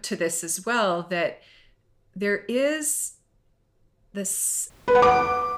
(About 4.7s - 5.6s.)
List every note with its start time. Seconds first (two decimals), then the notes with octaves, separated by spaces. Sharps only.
4.88 B4
4.95 F#5
5.02 D6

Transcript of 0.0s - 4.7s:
to this as well that there is this